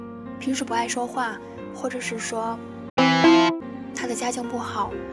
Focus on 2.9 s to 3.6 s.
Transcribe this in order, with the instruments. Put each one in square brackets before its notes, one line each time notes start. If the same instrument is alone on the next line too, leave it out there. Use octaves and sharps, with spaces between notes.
[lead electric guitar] E3 [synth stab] C4
[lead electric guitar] F3 [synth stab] E4